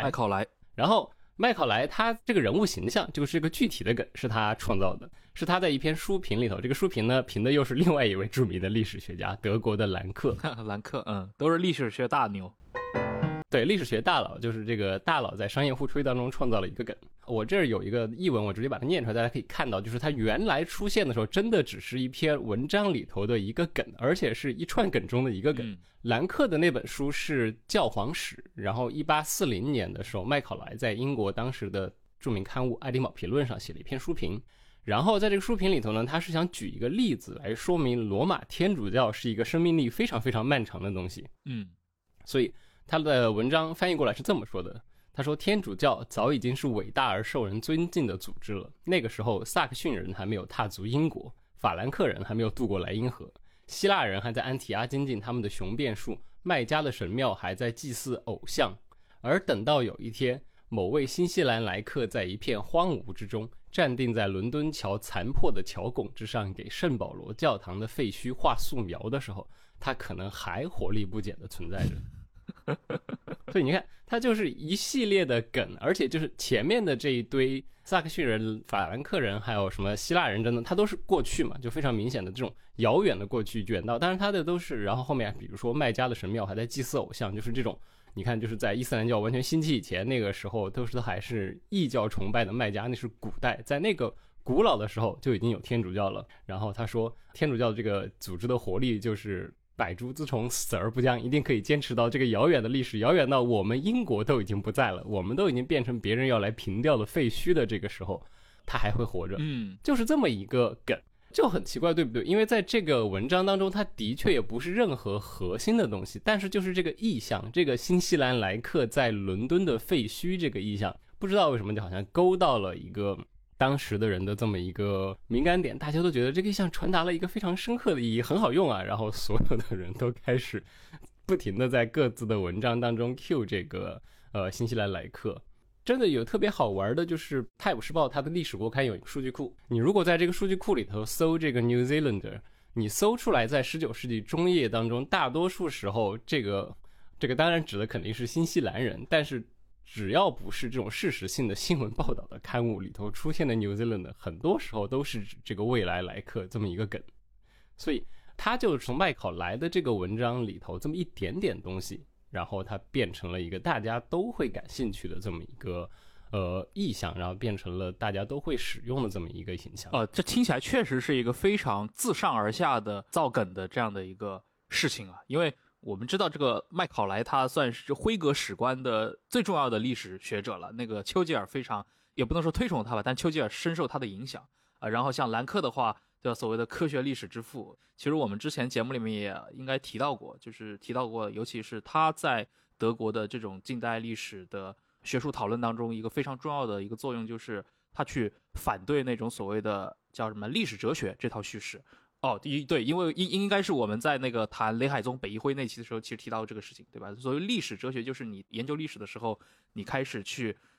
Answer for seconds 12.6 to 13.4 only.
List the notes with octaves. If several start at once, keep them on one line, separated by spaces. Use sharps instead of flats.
B4 C6 A#6
F1 A2 C3 B4 D5 B6
D#3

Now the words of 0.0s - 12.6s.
麦考莱，然后。麦考莱他这个人物形象就是一个具体的梗，是他创造的，是他在一篇书评里头。这个书评呢，评的又是另外一位著名的历史学家，德国的兰克。兰克，嗯，都是历史学大牛。